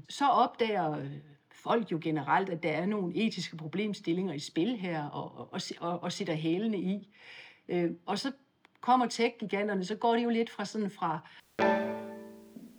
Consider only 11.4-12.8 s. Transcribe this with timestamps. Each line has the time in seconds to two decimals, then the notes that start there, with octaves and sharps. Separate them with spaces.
11.59 A2 G3 A5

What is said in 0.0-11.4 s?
Så opdager øh, folk jo generelt, at der er nogle etiske problemstillinger i spil her, og, og, og, og sætter hælene i. Øh, og så kommer tech-giganterne, så går de jo lidt fra sådan fra,